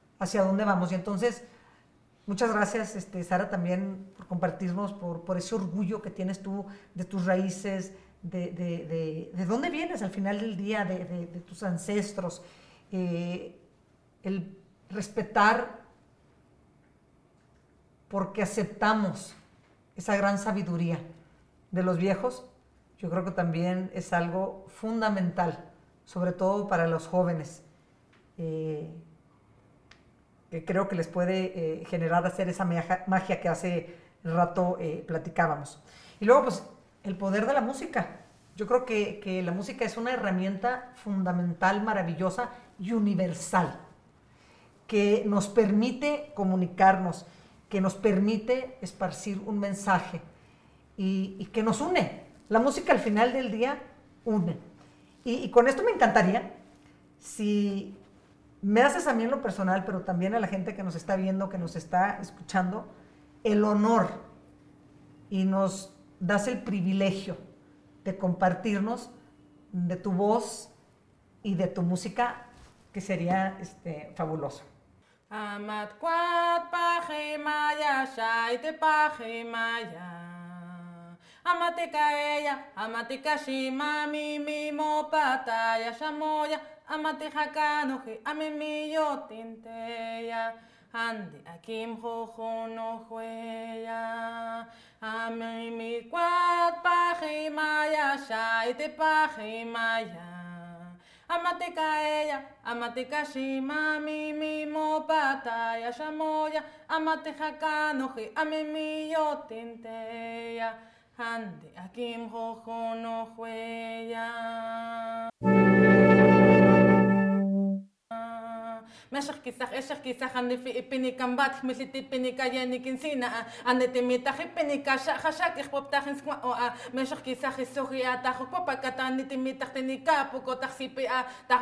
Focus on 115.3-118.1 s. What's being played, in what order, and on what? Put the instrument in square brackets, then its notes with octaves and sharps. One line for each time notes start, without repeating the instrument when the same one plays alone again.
[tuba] B1 [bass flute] G3 [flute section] A4 D5 A5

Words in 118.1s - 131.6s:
משך כיסח אשך כיסח הנפי פיניקה בת חמישתי פיניקה יניקין סינה הנתי מתחי פיניקה חשק יכפו פתחין סקמאואה משך כיסח איסוכיה תחו פופה קטן נתי מתחתי ניקה פוקו תחסיפיה תח